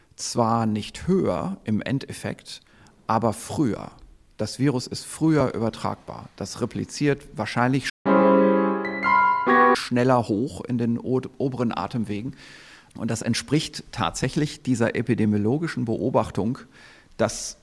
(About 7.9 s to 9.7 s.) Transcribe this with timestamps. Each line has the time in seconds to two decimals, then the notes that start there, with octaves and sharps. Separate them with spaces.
8.05 G3 C#4 E4 G#4 C5
8.85 B6
9.03 B5 C6 F6 C7
9.47 B3 F#4 G4 C#6 G#6 A#6